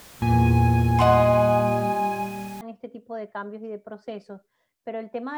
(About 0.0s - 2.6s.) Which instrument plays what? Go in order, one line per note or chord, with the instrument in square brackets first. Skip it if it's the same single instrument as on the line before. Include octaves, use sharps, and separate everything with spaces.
[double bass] E2 [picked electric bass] A#2 [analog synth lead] G#5
[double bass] G3 [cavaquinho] D#5 F#5 C6